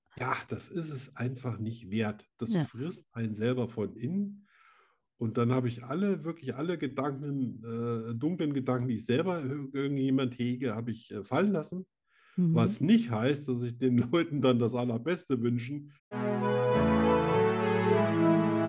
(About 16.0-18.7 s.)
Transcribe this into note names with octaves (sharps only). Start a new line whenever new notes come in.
B2 G#3
B4
E2 C#3 E3 A3 B4
A4
A2 F#3 A3 A4
G#4
A2 E3 G#3 E4